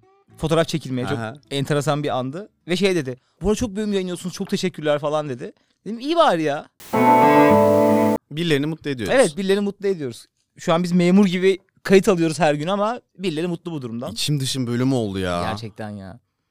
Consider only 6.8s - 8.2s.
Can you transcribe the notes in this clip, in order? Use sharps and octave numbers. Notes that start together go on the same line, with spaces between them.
B2 A3 C4
B3 D4
D3 B3 D4
B3 D4
G#2
A2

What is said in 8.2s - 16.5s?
Birilerini mutlu ediyoruz. Evet birilerini mutlu ediyoruz. Şu an biz memur gibi kayıt alıyoruz her gün ama birileri mutlu bu durumdan. İçim dışım bölüm oldu ya. Gerçekten ya.